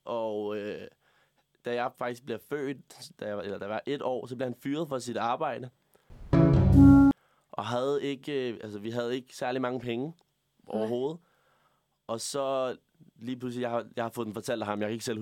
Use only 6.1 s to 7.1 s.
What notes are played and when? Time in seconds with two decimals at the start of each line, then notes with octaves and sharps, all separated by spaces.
6.33 C#3 E3
6.53 C2 F#2
6.74 C#4